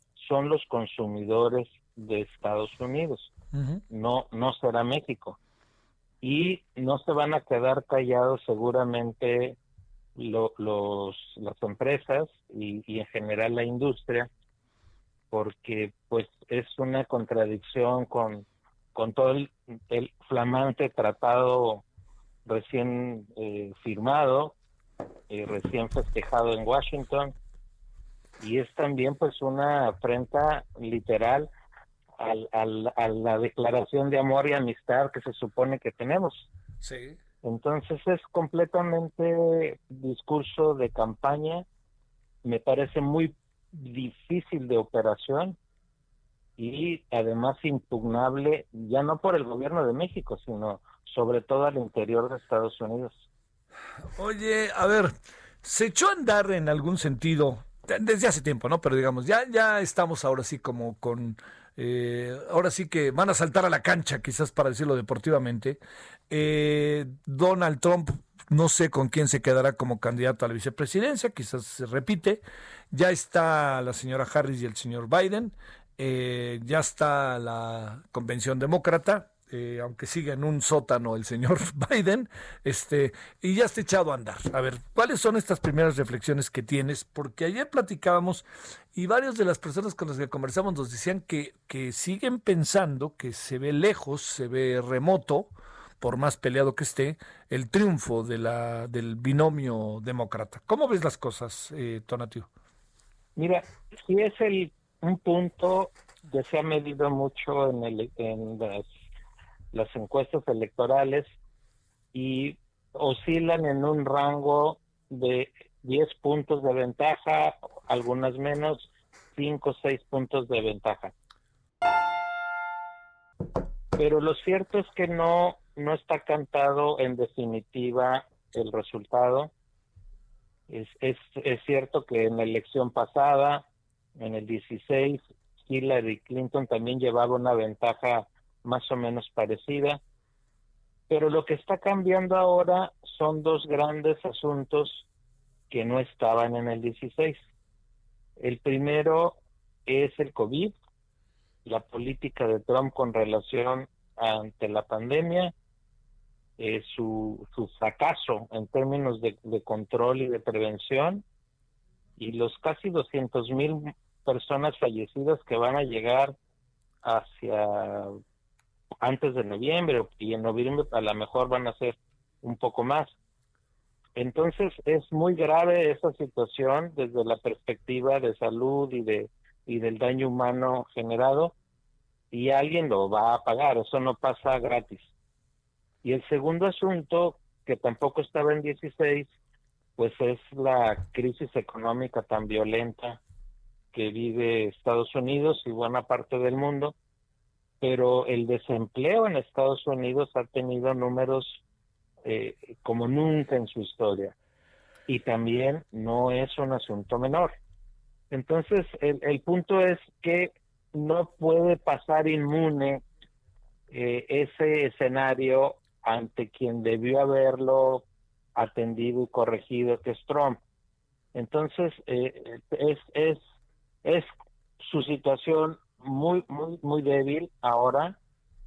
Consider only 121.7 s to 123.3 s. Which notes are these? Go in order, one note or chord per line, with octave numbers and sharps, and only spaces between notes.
F5 A5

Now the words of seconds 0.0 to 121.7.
son los consumidores de Estados Unidos, no, no será México. Y no se van a quedar callados seguramente los, las empresas y, y, en general la industria, porque pues es una contradicción con, con todo el, flamante tratado recién eh, firmado eh, recién festejado en Washington, y es también pues una afrenta literal al, al, a la declaración de amor y amistad que se supone que tenemos. Sí. Entonces es completamente discurso de campaña, me parece muy difícil de operación y además impugnable ya no por el gobierno de México, sino sobre todo al interior de Estados Unidos. Oye, a ver, se echó a andar en algún sentido desde hace tiempo, ¿no? Pero digamos, ya, ya estamos ahora sí como con, eh, ahora sí que van a saltar a la cancha, quizás para decirlo deportivamente. Eh, Donald Trump, no sé con quién se quedará como candidato a la vicepresidencia, quizás se repite. Ya está la señora Harris y el señor Biden. Eh, ya está la convención demócrata, eh, aunque siga en un sótano el señor Biden, este, y ya está echado a andar. A ver, ¿cuáles son estas primeras reflexiones que tienes? Porque ayer platicábamos y varias de las personas con las que conversamos nos decían que, que siguen pensando que se ve lejos, se ve remoto, por más peleado que esté, el triunfo de la, del binomio demócrata. ¿Cómo ves las cosas, eh, Tonatio? Mira, si es el un punto que se ha medido mucho en, el, en las las encuestas electorales y oscilan en un rango de 10 puntos de ventaja, algunas menos, 5 o 6 puntos de ventaja.